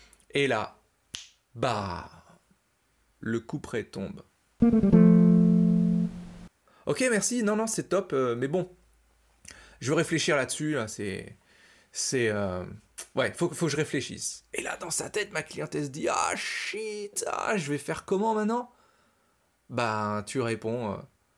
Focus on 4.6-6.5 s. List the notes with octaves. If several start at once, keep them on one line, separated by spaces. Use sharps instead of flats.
A#3
A3
G3
F3 A3